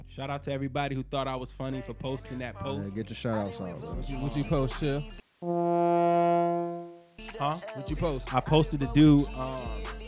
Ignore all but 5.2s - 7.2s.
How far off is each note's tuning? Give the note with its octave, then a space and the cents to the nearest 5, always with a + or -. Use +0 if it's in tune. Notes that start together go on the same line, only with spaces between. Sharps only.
F3 -30